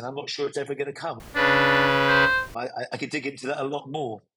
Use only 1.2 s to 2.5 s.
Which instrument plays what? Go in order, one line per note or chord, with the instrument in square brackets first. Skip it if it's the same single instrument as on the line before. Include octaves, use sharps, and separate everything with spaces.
[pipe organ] C#3 B4 [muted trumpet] D4
[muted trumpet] C5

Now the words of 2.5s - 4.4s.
I, I, I could dig into that a lot more,